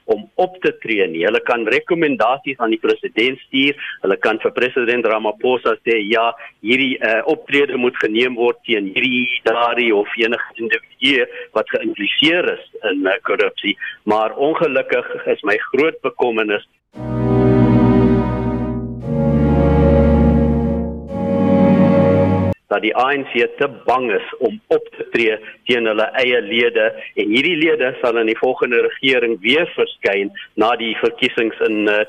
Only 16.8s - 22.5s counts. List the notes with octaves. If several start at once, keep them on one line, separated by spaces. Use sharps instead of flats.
B1 A#2 G3 B3 D#4
D2 D3 F3 A#3 C#4
G2 D#3 F#3 A#3 C#4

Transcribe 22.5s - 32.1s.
dat die ANC te bang is om op te tree teen hulle eie lede en hierdie lede sal in die volgende regering weer verskyn na die verkiesings in uh,